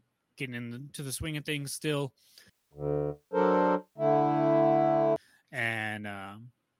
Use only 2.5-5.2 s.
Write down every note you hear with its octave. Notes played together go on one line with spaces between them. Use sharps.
D2
F#3 D4 A4 A#4 C5
D3 A3 E4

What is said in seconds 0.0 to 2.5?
getting into the swing of things still,